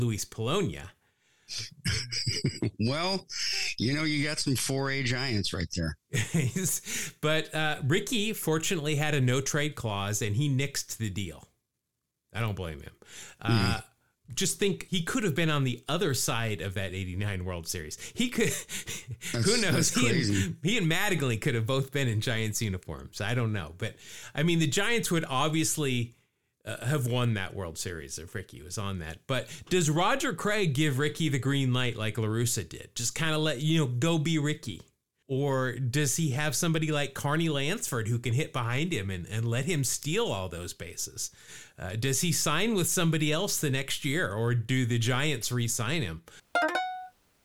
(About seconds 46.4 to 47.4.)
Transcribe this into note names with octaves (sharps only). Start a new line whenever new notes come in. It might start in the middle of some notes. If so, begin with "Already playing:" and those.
F5
D#4
F4
F#5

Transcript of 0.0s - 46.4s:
Luis Polonia. well, you know, you got some 4A giants right there. but uh, Rickey fortunately had a no trade clause and he nixed the deal. I don't blame him. Uh, mm just think he could have been on the other side of that 89 World Series. He could, who knows? He and, he and Mattingly could have both been in Giants uniforms. I don't know. But I mean, the Giants would obviously uh, have won that World Series if Rickey was on that. But does Roger Craig give Rickey the green light like La Russa did? Just kind of let, you know, go be Rickey. Or does he have somebody like Carney Lansford who can hit behind him and, and let him steal all those bases? Uh, does he sign with somebody else the next year, or do the Giants re-sign him?